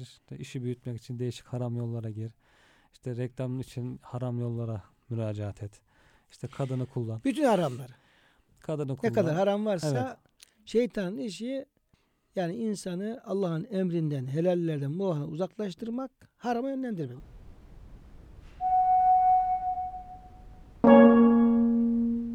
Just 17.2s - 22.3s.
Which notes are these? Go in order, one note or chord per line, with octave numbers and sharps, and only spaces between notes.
F#5
A#3 C#4 C#5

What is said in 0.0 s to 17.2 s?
işte işi büyütmek için değişik haram yollara gir. İşte reklam için haram yollara müracaat et. İşte kadını kullan. Bütün haramları. Kadını kullan. Ne kadar haram varsa Evet. şeytanın işi yani insanı Allah'ın emrinden, helallerden, muhana uzaklaştırmak, harama yönlendirmek.